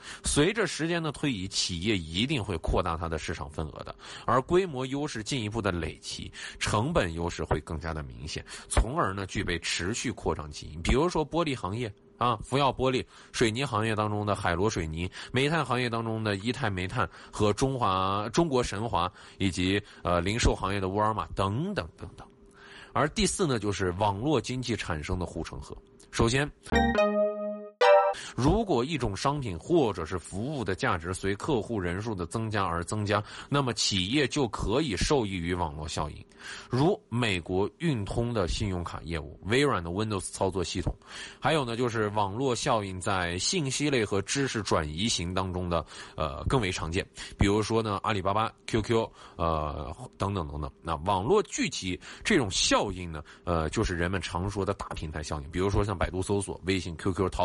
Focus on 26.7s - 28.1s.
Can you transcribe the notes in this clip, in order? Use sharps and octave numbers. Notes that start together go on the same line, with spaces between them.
C#2 A#3 G5 A#6
G#3 D#5
B4 D5 G5 A#5 E6